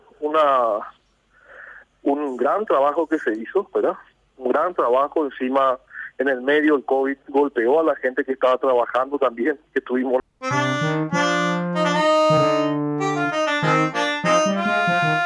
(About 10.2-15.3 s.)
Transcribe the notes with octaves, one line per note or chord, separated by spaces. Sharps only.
C4
C3 D4
D#3
F3 D4
D#4
D4
D#4
D#3
D3
G4
F4
D#4
D4
D#3 F3 G#3 C4
F3 A#3 D4
F3 G#3 C4 D#4
G3
F4
G#3
F3
D#3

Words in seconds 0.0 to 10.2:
una, un gran trabajo que se hizo, ¿verdad? un gran trabajo encima en el medio el COVID golpeó a la gente que estaba trabajando también, que tuvimos